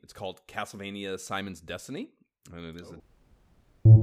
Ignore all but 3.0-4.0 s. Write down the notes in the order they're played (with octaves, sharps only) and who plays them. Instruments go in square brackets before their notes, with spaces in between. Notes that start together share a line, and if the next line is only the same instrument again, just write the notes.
[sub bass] A2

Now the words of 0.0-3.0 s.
It's called Castlevania Simon's Destiny, and it is a Oh.